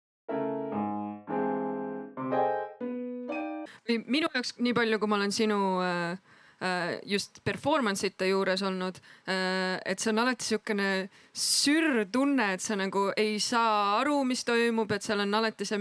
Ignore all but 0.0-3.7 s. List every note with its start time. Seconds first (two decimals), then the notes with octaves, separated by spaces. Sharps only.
0.28 C#3 A3 E4 A#4
0.72 G#2
1.27 G2 E3 G#3 C4
2.17 C3
2.30 G#4 A4 C5 D#5 G5 G#5
2.80 B3 B4
3.28 D#4 D5 F5 G5 D#7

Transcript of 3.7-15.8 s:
või minu jaoks, nii palju, kui ma olen sinu äh, just performance ite juures olnud. Äh, et see on alati sihukene sürr tunne, et sa nagu ei saa aru, mis toimub, et seal on alati see